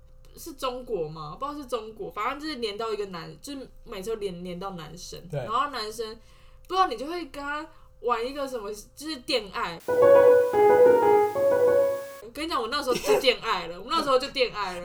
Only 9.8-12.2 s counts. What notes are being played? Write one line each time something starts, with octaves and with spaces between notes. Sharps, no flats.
B4
C#5
B4
G#4
B4
A#4
G#4
C#5
B4
C#5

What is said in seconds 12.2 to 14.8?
我跟你讲，我那时候就恋爱了， 我那时候就恋爱了。